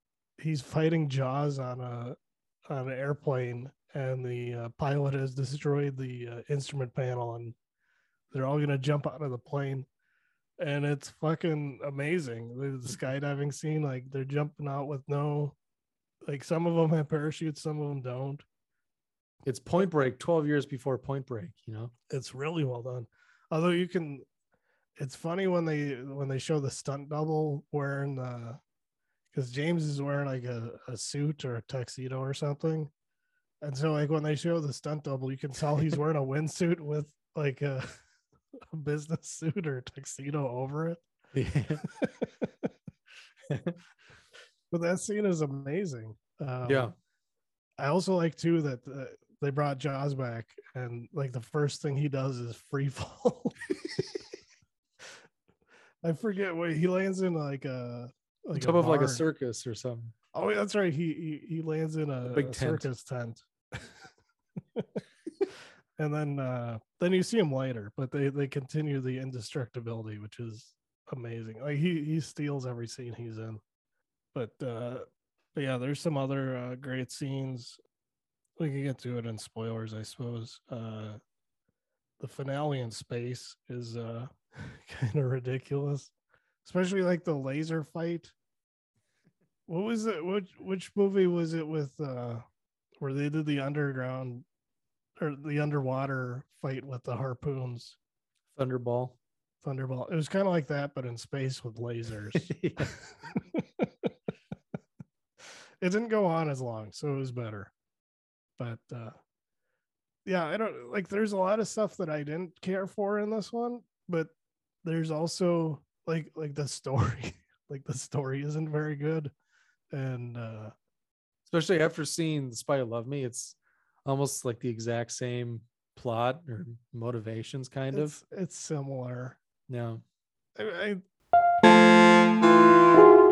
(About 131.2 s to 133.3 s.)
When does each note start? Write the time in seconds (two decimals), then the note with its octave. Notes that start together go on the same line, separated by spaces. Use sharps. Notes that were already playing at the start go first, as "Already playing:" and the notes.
131.33 F5
131.63 F3 A3 G#6
132.42 E3 F4
132.94 E4 F#4 G#4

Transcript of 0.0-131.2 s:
he's fighting Jaws on a on an airplane and the uh, pilot has destroyed the uh, instrument panel and they're all going to jump out of the plane. And it's fucking amazing the, the skydiving scene like they're jumping out with no like some of them have parachutes some of them don't. It's Point Break, 12 years before Point Break, you know? it's really well done. Although you can it's funny when they when they show the stunt double wearing the because james is wearing like a, a suit or a tuxedo or something and so like when they show the stunt double you can tell he's wearing a windsuit with like a, a business suit or tuxedo over it Yeah. but that scene is amazing um, yeah. I also like too that uh, they brought Jaws back, and like the first thing he does is free fall. I forget what he lands in like a On like top of like a circus or something. Oh, that's right. He he, he lands in a, big a tent. circus tent. and then uh then you see him later, but they they continue the indestructibility, which is amazing. Like he he steals every scene he's in. But uh but yeah, there's some other uh, great scenes. We can get to it in spoilers, I suppose. Uh the finale in space is uh kind of ridiculous. Especially like the laser fight. What was it which which movie was it with uh where they did the underground or the underwater fight with the harpoons? Thunderball. thunderball. It was kind of like that but in space with lasers. It didn't go on as long so it was better. But uh yeah i don't like there's a lot of stuff that i didn't care for in this one but there's also like like the story like the story isn't very good and uh Especially after seeing The Spy Who Loved Me, it's almost like the exact same plot or motivations, kind it's, of. it's similar Yeah. I, I